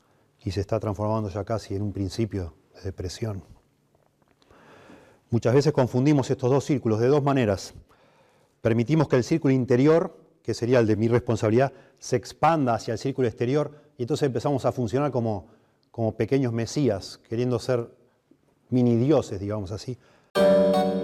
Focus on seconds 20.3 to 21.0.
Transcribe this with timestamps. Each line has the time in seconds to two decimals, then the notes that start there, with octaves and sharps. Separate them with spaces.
20.35 F#2 D3 G3 G4 G5
20.74 F#4 F#5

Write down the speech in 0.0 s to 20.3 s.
y se está transformando ya casi en un principio de depresión. Muchas veces confundimos estos dos círculos de dos maneras. Permitimos que el círculo interior, que sería el de mi responsabilidad, se expanda hacia el círculo exterior y entonces empezamos a funcionar como, como pequeños mesías, queriendo ser mini dioses, digamos así,